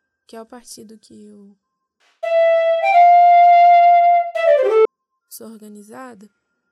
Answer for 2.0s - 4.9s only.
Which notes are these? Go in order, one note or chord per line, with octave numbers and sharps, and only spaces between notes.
E5
G5
F5
E5
D5
C5
G4
A4